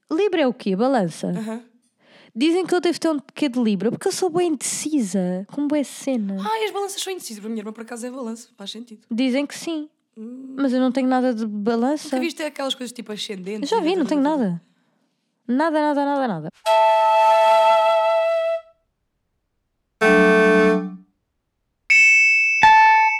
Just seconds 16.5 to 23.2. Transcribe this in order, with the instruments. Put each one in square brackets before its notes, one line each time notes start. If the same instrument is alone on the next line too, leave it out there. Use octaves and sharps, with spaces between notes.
[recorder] E5 [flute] A5
[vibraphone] F#3 G3 D4 [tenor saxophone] A3
[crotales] C#7 D7 E7
[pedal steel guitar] A5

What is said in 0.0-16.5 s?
Libra é o quê? Balança. Dizem que eu devo ter um quê de Libra, porque eu sou bem indecisa, com boa cena. Ai, as balanças são indecisas. Para a minha irmã, por acaso, é balança. Faz sentido. Dizem que sim. Mas eu não tenho nada de balança. Nunca viste aquelas coisas tipo ascendentes? Eu já vi, não tenho nada. Nada, nada, nada, nada.